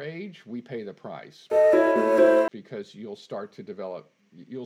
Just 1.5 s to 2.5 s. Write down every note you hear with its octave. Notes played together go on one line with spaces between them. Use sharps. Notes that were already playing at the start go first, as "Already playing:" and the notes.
A4 D#5
E4 C#5
A3 C#5
E4 C5